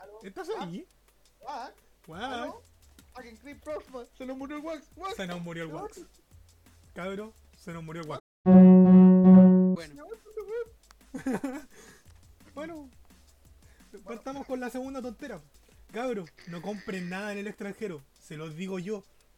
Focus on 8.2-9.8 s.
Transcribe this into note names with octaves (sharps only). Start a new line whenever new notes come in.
F#3
F#3
F#3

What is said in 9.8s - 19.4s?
Bueno. Bueno, partamos con la segunda tontera. Cabro, no compren nada en el extranjero. Se los digo yo,